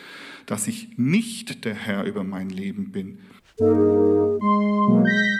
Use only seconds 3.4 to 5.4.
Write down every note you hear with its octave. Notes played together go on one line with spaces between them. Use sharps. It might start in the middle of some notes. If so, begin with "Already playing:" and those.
G2 A#3 D#4 A4
G#4
G#3 C6
B2 F#3 A#3
G6 A#6 B6